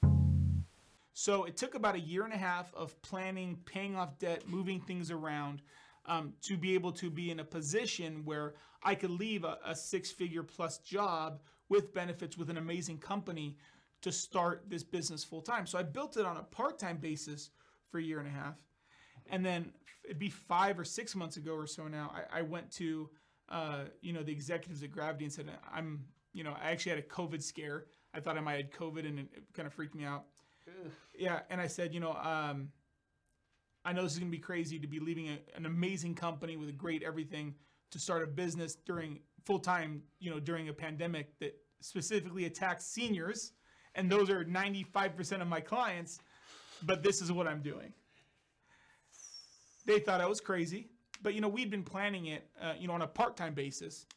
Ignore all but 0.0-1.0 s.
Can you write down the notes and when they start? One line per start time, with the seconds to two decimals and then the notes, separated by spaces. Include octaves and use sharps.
0.03 F2 C#3 G#3